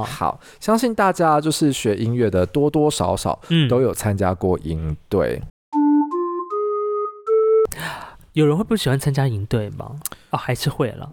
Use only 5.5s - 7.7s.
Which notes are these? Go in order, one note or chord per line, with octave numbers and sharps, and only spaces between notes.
D4
F4
G#4
A4